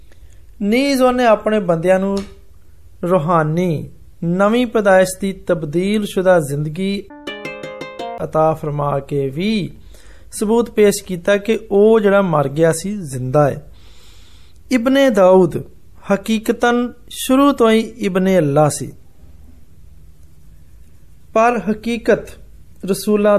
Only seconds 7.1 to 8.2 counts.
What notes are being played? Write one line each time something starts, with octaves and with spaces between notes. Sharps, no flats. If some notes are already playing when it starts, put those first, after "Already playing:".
Already playing: D4
G#3 D5
C5
G#3 C5
C5
A#3 C5